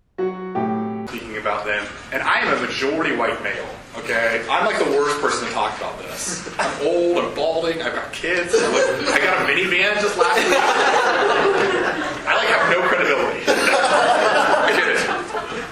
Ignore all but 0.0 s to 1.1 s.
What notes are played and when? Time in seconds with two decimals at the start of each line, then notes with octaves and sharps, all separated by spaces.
0.18 F#3 F#4
0.55 A2 G4